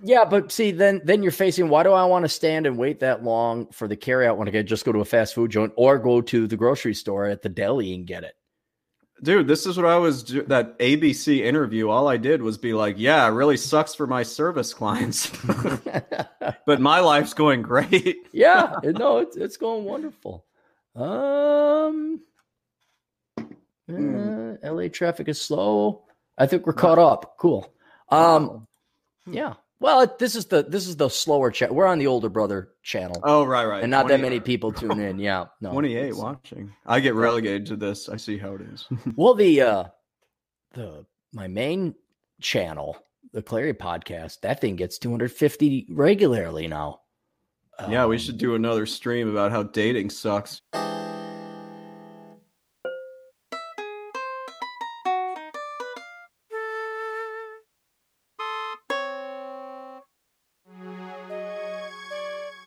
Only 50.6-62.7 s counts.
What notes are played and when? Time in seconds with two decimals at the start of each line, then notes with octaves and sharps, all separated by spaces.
50.73 E3 G#3 D4 G4 C5 D#5
52.85 C5
53.52 E5
53.78 G#4
54.15 C5
54.48 E5
54.62 B5
54.81 A#5
55.05 F#4
55.36 D#4
55.54 D5
55.80 B4
55.96 F5
56.51 A4
58.39 A4 C6 D#6
58.90 C4 C#5
60.64 F#3 G#4
61.29 D#5 C#6 G#6
62.10 D5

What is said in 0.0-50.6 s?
Yeah, but see, then then you're facing why do I want to stand and wait that long for the carryout when I could just go to a fast food joint or go to the grocery store at the deli and get it? Dude, this is what I was do- that ABC interview. All I did was be like, "Yeah, it really sucks for my service clients, but my life's going great." yeah, no, it's it's going wonderful. Um, uh, LA traffic is slow. I think we're caught up. Cool. Um, yeah. Well, this is the this is the slower chat. We're on the older brother channel, Oh, right, right. and not that many people tune in. Yeah, no, 28 watching. I get relegated to this. I see how it is. Well, the uh the my main channel, the Clarey podcast, that thing gets 250 regularly now. Yeah, we Um, should do another stream about how dating sucks.